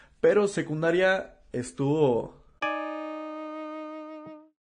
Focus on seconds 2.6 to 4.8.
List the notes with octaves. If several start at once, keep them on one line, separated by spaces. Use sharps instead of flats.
D#4 D5 G#5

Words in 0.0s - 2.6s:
Pero secundaria estuvo